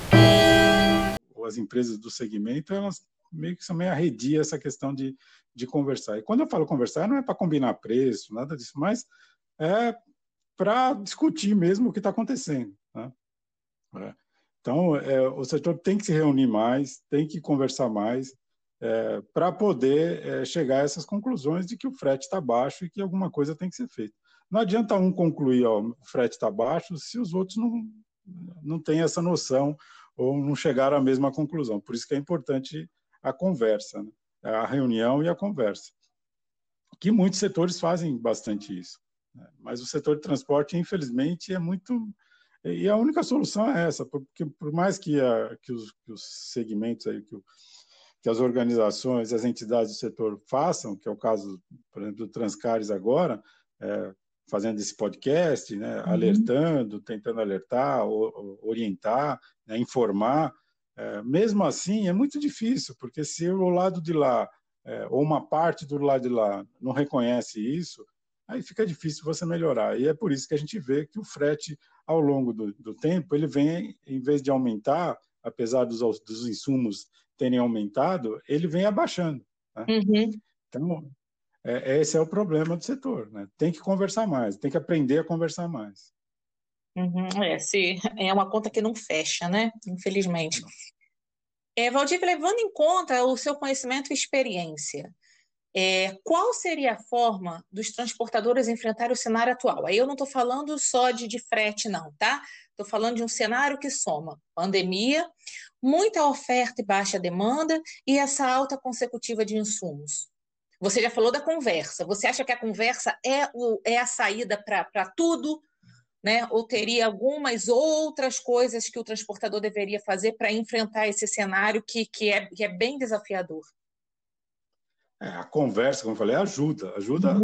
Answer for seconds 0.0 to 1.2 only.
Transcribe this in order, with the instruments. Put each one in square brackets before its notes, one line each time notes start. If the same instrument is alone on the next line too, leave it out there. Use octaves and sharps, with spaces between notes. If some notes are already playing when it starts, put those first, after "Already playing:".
[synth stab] A#2 [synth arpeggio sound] G3 E4 [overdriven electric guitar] G4 [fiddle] G#4 E5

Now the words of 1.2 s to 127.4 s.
as empresas do segmento, elas meio que são meio arredia essa questão de, de conversar. E quando eu falo conversar, não é para combinar preço, nada disso, mas é para discutir mesmo o que está acontecendo. Né? É. Então, é, o setor tem que se reunir mais, tem que conversar mais, é, para poder é, chegar a essas conclusões de que o frete está baixo e que alguma coisa tem que ser feita. Não adianta um concluir, ó, o frete está baixo, se os outros não, não têm essa noção ou não chegaram à mesma conclusão. Por isso que é importante a conversa, né? a reunião e a conversa. Que muitos setores fazem bastante isso. Né? Mas o setor de transporte, infelizmente, é muito. E a única solução é essa, porque por mais que, a, que, os, que os segmentos aí, que, o, que as organizações, as entidades do setor façam, que é o caso, por exemplo, do Transcares agora, é, fazendo esse podcast, né, uhum. alertando, tentando alertar, orientar, né, informar. É, mesmo assim, é muito difícil, porque se o lado de lá, é, ou uma parte do lado de lá, não reconhece isso, aí fica difícil você melhorar. E é por isso que a gente vê que o frete, ao longo do, do tempo, ele vem, em vez de aumentar, apesar dos, dos insumos terem aumentado, ele vem abaixando. Né? Uhum. Então, é, esse é o problema do setor, né? Tem que conversar mais, tem que aprender a conversar mais. Uhum, é, se, é uma conta que não fecha, né? Infelizmente. É, Valdir, levando em conta o seu conhecimento e experiência, é, qual seria a forma dos transportadores enfrentarem o cenário atual? Aí eu não estou falando só de, de frete, não, tá? Estou falando de um cenário que soma pandemia, muita oferta e baixa demanda e essa alta consecutiva de insumos. Você já falou da conversa. Você acha que a conversa é, o, é a saída para tudo? Né? Ou teria algumas outras coisas que o transportador deveria fazer para enfrentar esse cenário que, que, é, que é bem desafiador? É, a conversa, como eu falei, ajuda, ajuda uhum.